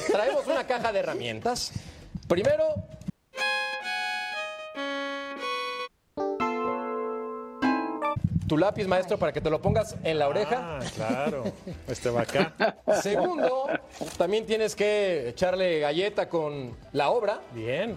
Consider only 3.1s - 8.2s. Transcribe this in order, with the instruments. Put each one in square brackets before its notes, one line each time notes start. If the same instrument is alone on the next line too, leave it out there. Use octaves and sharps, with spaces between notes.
[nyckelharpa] C5 G#5
F#5 G#5
D#5
C#4
B4 C#6
[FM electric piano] D4 G4 [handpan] A4
[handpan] B3 [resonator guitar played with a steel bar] F4 [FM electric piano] A4 C6 E6
[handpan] B4 C#5
[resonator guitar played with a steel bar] C4 E4 G#5 [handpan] D#4
[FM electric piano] D5 A5 D6